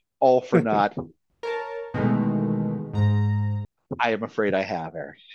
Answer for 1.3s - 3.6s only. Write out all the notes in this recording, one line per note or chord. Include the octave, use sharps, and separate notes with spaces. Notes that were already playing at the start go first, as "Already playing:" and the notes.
A#4 C#5 A5
B2 D#3 E3 G#3 A3
G#2 A#5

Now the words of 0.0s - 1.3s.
all for naught?